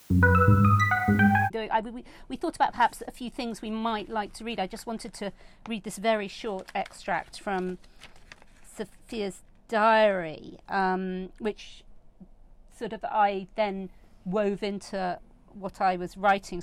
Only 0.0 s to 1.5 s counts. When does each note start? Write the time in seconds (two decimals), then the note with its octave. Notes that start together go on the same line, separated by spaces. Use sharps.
0.10 F#2
0.23 B4
0.35 E6
0.48 G#2
0.65 D#6
0.80 B6
0.91 F#5
1.08 G#2
1.19 G5
1.35 G#5